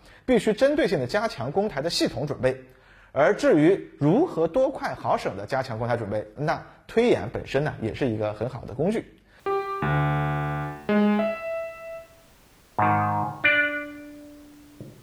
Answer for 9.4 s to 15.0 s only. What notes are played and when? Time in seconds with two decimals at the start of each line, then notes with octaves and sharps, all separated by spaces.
9.46 G4
9.82 D2
10.89 G#3
11.19 E5
12.79 G#2 D#3
13.44 D4 D5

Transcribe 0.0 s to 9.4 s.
必须针对性的加强攻台的系统准备。而至于如何多快好省的加强攻台准备，那推演本身呢也是一个很好的工具。